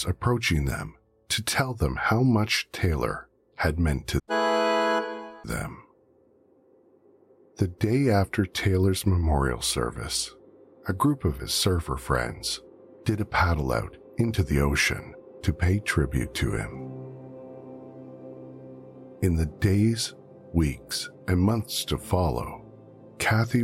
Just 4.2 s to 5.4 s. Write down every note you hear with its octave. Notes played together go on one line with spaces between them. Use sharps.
A3 E4 G#4 B4 G#5 F#6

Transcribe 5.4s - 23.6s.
them. The day after Taylor's memorial service, a group of his surfer friends did a paddle out into the ocean to pay tribute to him. In the days, weeks, and months to follow, Kathy